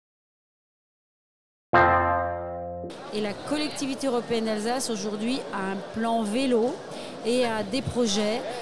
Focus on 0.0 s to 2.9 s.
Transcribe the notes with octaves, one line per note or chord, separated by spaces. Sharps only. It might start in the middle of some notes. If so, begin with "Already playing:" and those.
F2 F3 C4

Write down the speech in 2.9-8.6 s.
Et la collectivité européenne d'Alsace aujourd'hui a un plan vélo et a des projets